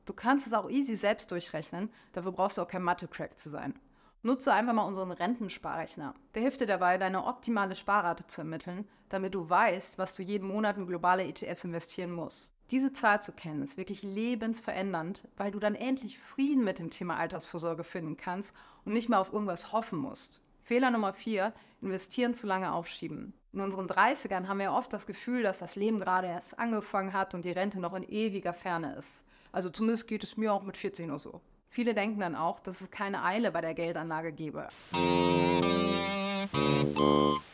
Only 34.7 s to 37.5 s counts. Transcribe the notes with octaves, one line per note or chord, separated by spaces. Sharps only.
F2 D#3
G3
D2 C#3
D2 A5 C6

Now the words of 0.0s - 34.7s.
Du kannst es auch easy selbst durchrechnen, dafür brauchst du auch kein Mathe-Crack zu sein. Nutze einfach mal unseren Rentensparrechner. Der hilft dir dabei, deine optimale Sparrate zu ermitteln, damit du weißt, was du jeden Monat in globale ETFs investieren musst. Diese Zahl zu kennen ist wirklich lebensverändernd, weil du dann endlich Frieden mit dem Thema Altersvorsorge finden kannst und nicht mehr auf irgendwas hoffen musst. Fehler Nummer 4, investieren zu lange aufschieben. In unseren 30ern haben wir oft das Gefühl, dass das Leben gerade erst angefangen hat und die Rente noch in ewiger Ferne ist. Also zumindest geht es mir auch mit 14 oder so. Viele denken dann auch, dass es keine Eile bei der Geldanlage gebe.